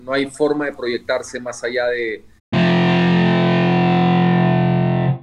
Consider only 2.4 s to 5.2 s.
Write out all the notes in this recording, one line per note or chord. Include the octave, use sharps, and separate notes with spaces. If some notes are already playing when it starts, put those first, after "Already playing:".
C3 F3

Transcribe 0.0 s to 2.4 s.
no hay forma de proyectarse más allá de,